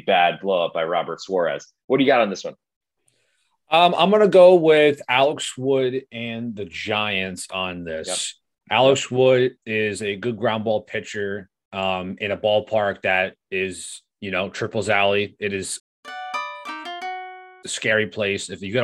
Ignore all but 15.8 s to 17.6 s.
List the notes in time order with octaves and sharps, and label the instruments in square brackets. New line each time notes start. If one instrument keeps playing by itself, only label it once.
[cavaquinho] D5 F#5
D5 B5 D#6
D#4 E5 D6
F4
F#4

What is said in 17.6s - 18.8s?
a scary place. If you get